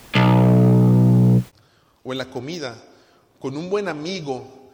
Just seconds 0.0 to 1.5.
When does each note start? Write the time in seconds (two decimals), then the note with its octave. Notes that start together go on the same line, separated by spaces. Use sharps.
0.15 B1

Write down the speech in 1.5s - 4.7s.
o en la comida con un buen amigo